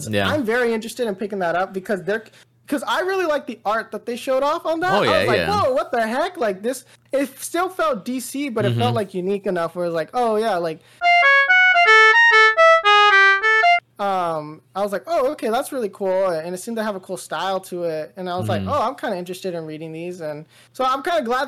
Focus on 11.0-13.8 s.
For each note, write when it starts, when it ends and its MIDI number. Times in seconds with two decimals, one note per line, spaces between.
11.03 11.19 77
11.23 11.42 73
11.49 11.74 78
11.74 11.82 77
11.86 12.11 69
12.14 12.28 82
12.32 12.48 69
12.58 12.75 76
12.84 13.07 68
13.11 13.34 67
13.42 13.59 69
13.63 13.74 77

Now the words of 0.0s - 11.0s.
Mm-hmm. Yeah. I'm very interested in picking that up because they're. Because I really like the art that they showed off on that. Oh, I yeah, was like, yeah. whoa, what the heck? Like this, it still felt DC, but it Mm-hmm. felt like unique enough where it was like, oh yeah, like